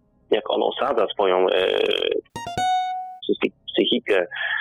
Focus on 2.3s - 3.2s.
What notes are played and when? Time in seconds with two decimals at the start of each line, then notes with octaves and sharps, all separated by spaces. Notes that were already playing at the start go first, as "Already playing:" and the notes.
2.36 A#5
2.47 F5
2.58 F#5